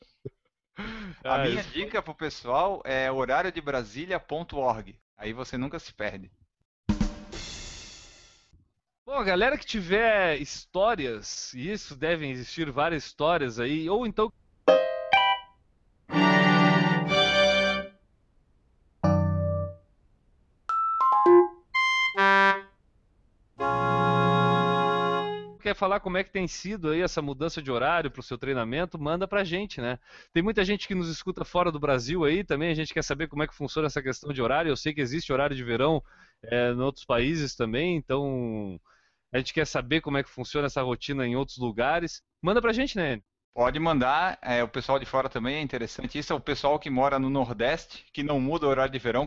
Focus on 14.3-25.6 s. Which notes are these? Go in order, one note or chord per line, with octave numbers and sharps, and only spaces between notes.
C5 D#5 E5
G5 B5
D3 E3 F#3 D4 G4 A#5
C2 G3 D5 F#5 D6 G6
F#2 D#3 D5
E6
C6
G#5
F4
C6
G3
B1 F3 C#4 F4 G#4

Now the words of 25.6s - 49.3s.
quer falar como é que tem sido aí essa mudança de horário para o seu treinamento, manda pra gente, né? Tem muita gente que nos escuta fora do Brasil aí também, a gente quer saber como é que funciona essa questão de horário. Eu sei que existe horário de verão é, em outros países também, então a gente quer saber como é que funciona essa rotina em outros lugares. Manda pra gente, né? Pode mandar, é, o pessoal de fora também é interessante. Isso é o pessoal que mora no Nordeste, que não muda o horário de verão,